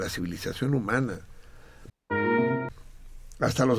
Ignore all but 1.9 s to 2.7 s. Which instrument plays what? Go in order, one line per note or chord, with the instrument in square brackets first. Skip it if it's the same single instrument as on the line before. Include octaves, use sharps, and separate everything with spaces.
[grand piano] G#2 [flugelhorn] A#4
[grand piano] A#2
C3
C3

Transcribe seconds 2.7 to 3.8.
Hasta los